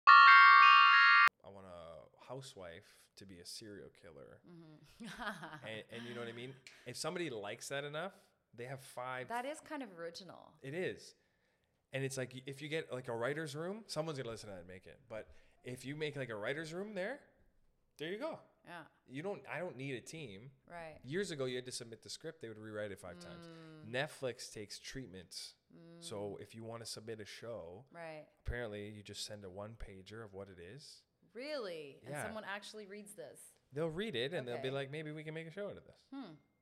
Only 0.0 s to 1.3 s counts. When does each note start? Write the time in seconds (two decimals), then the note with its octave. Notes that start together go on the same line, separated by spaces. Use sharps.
0.07 C#6 D6 E6 F6 A6 A#6
0.26 C#6 F6 G6 C7 C#7
0.62 D#7 F7
0.93 G#6 A#6